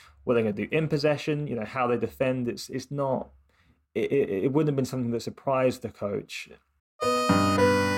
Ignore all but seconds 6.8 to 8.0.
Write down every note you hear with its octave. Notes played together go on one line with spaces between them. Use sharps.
B3 D#5
G2
B3 B4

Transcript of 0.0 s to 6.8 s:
what they're going to do in possession. You know, how they defend. It's it's not. It, it, it wouldn't have been something that surprised the coach